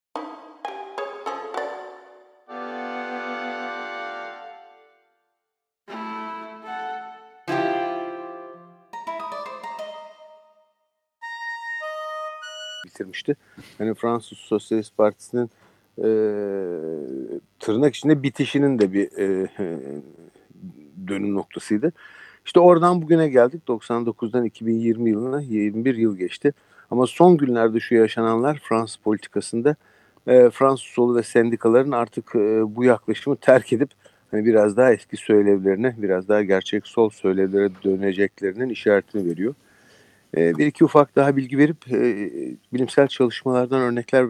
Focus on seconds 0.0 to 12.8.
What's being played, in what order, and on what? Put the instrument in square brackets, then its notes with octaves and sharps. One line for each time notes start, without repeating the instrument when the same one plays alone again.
[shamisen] D#4 E4
G4 G#5
G#4 C#5
F3 G#4 A4
F#4 D5
[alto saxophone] B3 [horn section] F4 G4 F#5 [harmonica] A4 D5 F5
[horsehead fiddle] A3 E4
A4 F#5
[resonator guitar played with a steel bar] F3 E4 F4 G4
[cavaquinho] A#5
E4
D#6
D5
C5
A#5
D#5
[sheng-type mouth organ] A#5
D#5
F#6